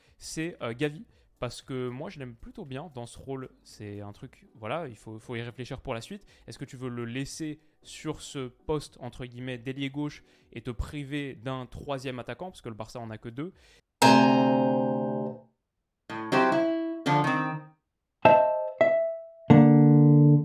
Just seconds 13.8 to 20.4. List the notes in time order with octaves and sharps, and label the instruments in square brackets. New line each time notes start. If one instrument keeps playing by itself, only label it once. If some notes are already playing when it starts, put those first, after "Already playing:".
[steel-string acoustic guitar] D2 C3 C5 G#5 A#5
[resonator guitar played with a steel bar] A2
F#3 C4 E4 G4 C5
E4
D3 F3 D4 A4
D#3 C4
[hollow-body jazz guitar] C5 D#5 E5 A5
E5
D3 A#3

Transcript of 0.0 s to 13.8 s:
c'est euh, Gavi parce que moi je l'aime plutôt bien dans ce rôle. C'est un truc, voilà, il faut, y réfléchir pour la suite. Est-ce que tu veux le laisser sur ce poste, entre guillemets, d'ailier gauche et te priver d'un troisième attaquant, parce que le Barça en a que deux